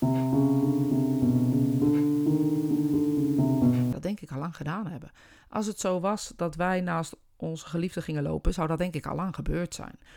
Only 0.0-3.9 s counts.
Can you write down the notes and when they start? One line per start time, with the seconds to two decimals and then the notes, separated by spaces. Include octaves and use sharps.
0.02 C3
0.33 C#3
0.62 D3
0.91 C3
1.22 B2
1.52 C#3
1.82 D3
2.26 D#3
2.71 D3
2.94 D3
3.17 C#3
3.38 C3
3.61 B2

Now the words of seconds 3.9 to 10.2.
dat denk ik al lang gedaan hebben. Als het zo was dat wij naast onze geliefden gingen lopen, zou dat denk ik al lang gebeurd zijn.